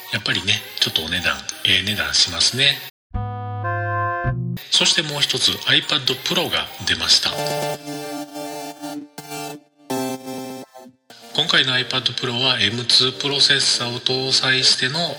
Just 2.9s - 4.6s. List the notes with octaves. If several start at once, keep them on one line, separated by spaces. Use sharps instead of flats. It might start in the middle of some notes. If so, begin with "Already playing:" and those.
G#2 B3
F4 C5
B2 F3